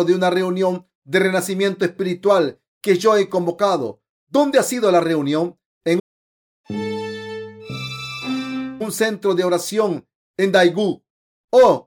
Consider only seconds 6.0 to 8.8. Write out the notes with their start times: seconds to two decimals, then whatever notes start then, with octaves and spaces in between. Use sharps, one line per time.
6.70 G#2 A4 A5
7.69 C2 D6 E6
8.23 C4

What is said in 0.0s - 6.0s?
de una reunión de renacimiento espiritual que yo he convocado. ¿Dónde ha sido la reunión? En